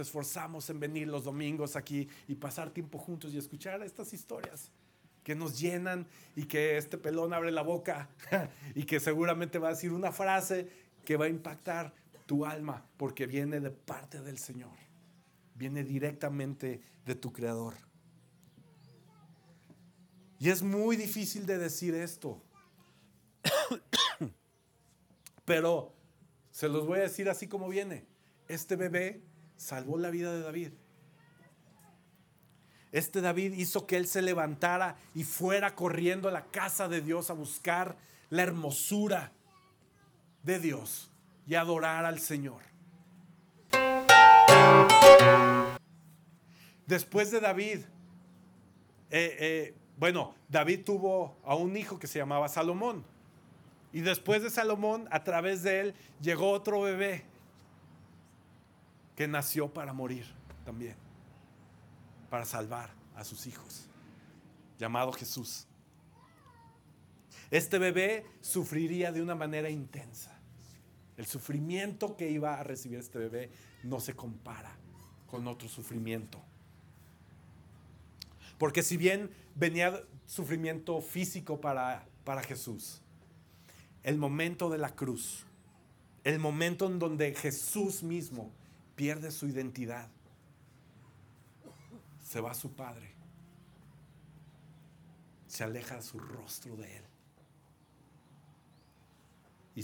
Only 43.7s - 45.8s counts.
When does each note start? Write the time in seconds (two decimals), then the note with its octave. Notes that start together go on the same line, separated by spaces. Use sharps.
43.73 C4
44.09 A#4 G5 A5
44.48 C#3 G3 E4 A5
44.90 A4
45.02 C#4 G4 C#5
45.19 B2